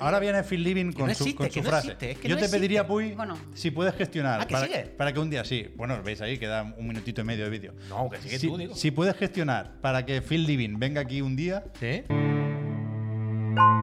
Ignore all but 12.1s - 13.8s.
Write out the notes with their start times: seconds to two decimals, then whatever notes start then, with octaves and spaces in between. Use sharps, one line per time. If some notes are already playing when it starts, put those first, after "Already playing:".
Already playing: A2 D3
12.64 A2
13.57 C5 A5 C6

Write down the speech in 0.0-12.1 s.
Ahora viene Phil Living con no su, con no frase. existe, es que Yo no te pediría. Puy, Bueno. si puedes gestionar Ah, que para, sigue. para que un día sí. Bueno, veis ahí, queda un minutito y medio de vídeo. No, que sigue si, tú, digo. si puedes gestionar para que Phil Living venga aquí un día, ¿Sí?